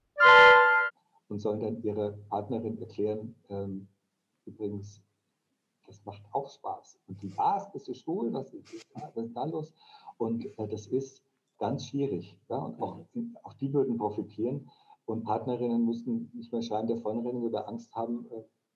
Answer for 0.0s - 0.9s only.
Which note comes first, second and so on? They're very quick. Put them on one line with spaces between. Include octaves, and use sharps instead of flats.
D5 F6 C6 B4 A5